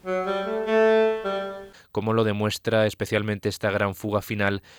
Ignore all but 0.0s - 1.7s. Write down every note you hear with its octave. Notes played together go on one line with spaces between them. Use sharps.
F#3
G3
A3
A3
G3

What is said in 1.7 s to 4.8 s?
como lo demuestra especialmente esta gran fuga final,